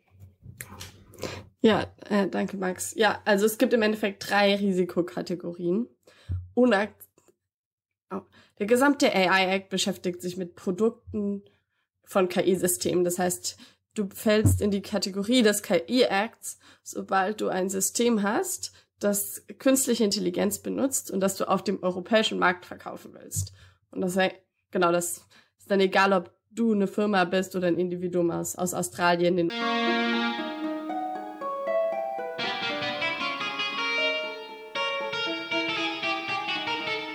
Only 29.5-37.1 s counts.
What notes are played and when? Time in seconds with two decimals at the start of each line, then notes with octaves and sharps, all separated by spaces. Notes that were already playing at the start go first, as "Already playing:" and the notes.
Already playing: A#3
29.61 C#4
29.87 F4
30.13 G#4
30.38 D#4
30.64 D#4
30.89 F#5
31.15 G#4
31.41 C#5
31.67 E5
31.92 G5
32.18 B4
32.39 A#3
32.43 B3 G4
32.62 A#3
32.69 D4
32.82 B3
32.95 C5
33.02 E4
33.20 C#4 F4
33.41 G#4
33.46 C#4
33.59 G#4
33.72 C#4
33.78 A#4
33.98 D#5
34.23 A4
34.49 A4
34.75 A#4 C#5
35.00 A4
35.13 A#4
35.26 E4
35.52 E4 A#4
35.69 A4
35.77 E4 G#4
36.03 E4 G4
36.29 G4 G#4
36.48 F#4
36.55 D#4
36.67 A#4
36.80 D#4
36.87 A4